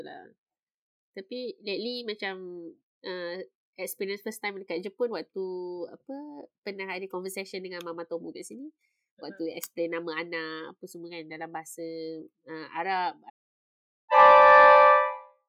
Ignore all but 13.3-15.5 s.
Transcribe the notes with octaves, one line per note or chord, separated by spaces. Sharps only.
C5 D5 G#5 A5 B5 D6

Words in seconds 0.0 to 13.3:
lah. Tapi lately macam uh, experience first time dekat Jepun waktu apa pernah ada conversation dengan Mama Tomu kat sini. Waktu uh-huh. explain nama anak apa semua kan dalam bahasa uh, Arab